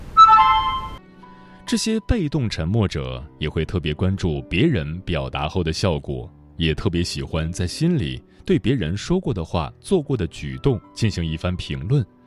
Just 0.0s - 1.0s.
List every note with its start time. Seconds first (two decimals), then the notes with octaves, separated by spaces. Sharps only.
0.16 E6
0.26 A5
0.37 C6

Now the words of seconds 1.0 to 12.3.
这些被动沉默者也会特别关注别人表达后的效果，也特别喜欢在心里对别人说过的话、做过的举动进行一番评论，